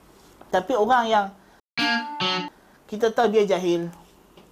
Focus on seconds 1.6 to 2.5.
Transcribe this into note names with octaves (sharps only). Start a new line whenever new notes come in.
A#3 D4
F#3